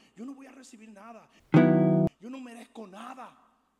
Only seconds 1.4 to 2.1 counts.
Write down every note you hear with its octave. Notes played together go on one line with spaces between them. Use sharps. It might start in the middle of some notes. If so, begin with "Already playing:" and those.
D#3 F#3 B3 E4